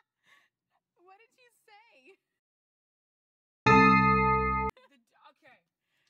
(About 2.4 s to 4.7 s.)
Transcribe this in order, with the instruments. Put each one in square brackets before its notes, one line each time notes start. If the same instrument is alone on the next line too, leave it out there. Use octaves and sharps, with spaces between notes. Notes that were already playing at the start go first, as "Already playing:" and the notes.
[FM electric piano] C2 A4 A5 D#6 C7